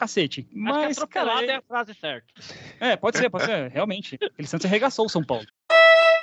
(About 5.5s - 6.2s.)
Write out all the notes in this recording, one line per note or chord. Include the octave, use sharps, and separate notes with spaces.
E5